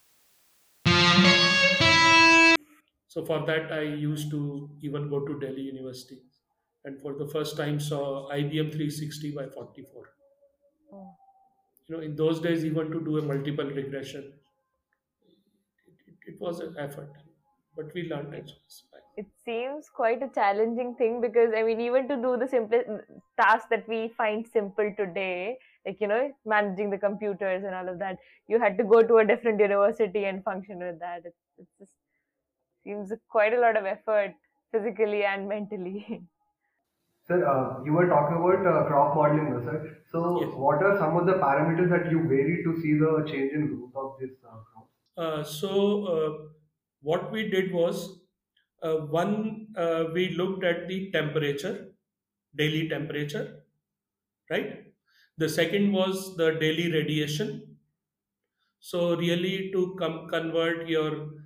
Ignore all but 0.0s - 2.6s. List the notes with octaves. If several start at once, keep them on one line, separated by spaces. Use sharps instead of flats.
F3
C#5
E4